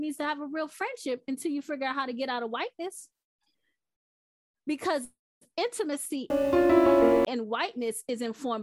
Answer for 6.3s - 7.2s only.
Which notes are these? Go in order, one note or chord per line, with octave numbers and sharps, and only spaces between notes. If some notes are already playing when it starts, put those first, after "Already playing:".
Already playing: C#4 D4
F4
E4
C#4
A#3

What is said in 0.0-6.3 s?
means to have a real friendship until you figure out how to get out of whiteness. Because intimacy